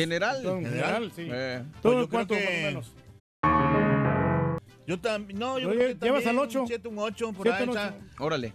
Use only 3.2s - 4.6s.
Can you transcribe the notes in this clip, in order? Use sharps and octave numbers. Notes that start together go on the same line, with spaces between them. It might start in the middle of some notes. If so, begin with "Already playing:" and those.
D#2 C#6
C#3
G#3
C#3
F#1
E3